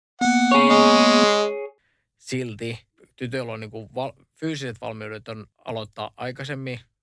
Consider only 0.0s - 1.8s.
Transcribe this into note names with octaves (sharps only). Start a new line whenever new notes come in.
A#3 B3 F#5
G#4 C#5
G#3